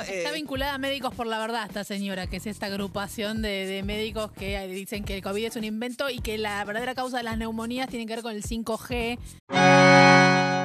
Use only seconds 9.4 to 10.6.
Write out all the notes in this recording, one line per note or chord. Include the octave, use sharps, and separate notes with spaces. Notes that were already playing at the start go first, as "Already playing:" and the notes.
C#3 F#3 F#5 G#5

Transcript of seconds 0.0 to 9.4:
Está Eh, vinculada a Médicos por la Verdad esta señora, que es esta agrupación de, de médicos que dicen que el COVID es un invento y que la verdadera causa de las neumonías tiene que ver con el 5G,